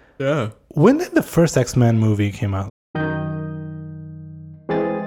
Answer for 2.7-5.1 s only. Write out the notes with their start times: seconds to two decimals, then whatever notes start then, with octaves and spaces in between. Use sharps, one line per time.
2.95 F#2 D#3 D#5 G6
4.69 E3 G#3 C4 G#4 D#6 A6